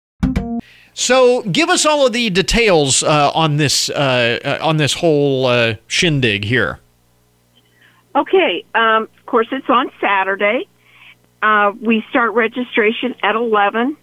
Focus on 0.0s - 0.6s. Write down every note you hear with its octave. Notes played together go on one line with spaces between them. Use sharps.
C4
A#3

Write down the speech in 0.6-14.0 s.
So, give us all of the details uh, on this uh, uh on this whole uh, shindig here. Okay. Um, of course, it's on Saturday. Uh, we start registration at 11.